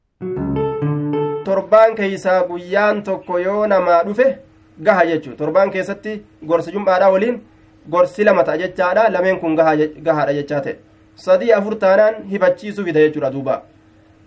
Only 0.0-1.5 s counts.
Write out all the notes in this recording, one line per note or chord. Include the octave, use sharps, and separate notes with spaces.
F#3
C#2
A4
D3
A4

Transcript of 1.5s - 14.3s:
torbaan keeysaa guyyaan tokko yoo namaa dhufe gaha jechu torbaan keessatti gorsi jum'aadha waliin gorsi lama ta'a jechaadha lameen kun gahaadha jechaa ta'e sadii afur taanaan hifachiisuu fida jechuudha duuba